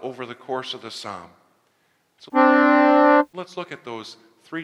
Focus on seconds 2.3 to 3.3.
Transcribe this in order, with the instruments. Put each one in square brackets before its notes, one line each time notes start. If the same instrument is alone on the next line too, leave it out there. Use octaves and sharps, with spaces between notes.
[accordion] C4 D4